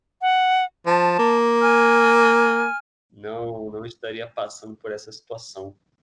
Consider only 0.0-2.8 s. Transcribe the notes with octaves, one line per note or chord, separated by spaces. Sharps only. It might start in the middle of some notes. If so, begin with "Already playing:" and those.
F#5
F3 A5
A#3
G#5 F6